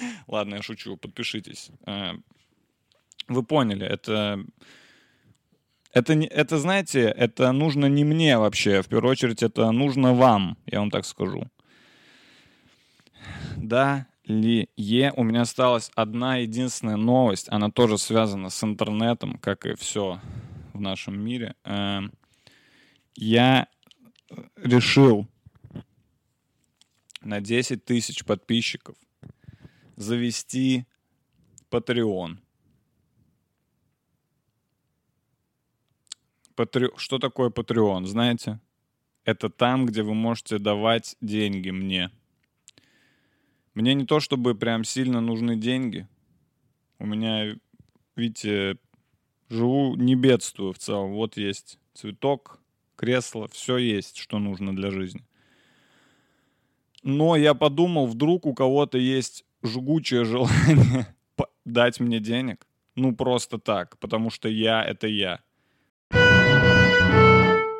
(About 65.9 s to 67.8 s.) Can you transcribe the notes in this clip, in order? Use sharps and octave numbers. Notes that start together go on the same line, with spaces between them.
E2 A2 B4
F#2 B2
A2 C#3
F#2 B2 B4
F#2 B2
F#2
F#2 B2 A4